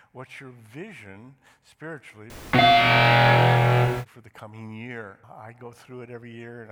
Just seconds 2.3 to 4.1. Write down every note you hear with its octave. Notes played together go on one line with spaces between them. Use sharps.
B2 F5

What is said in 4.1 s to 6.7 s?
for the coming year? I go through it every year, and